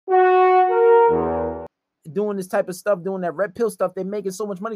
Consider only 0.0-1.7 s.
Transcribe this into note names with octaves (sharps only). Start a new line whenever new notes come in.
F#4
A#4
E2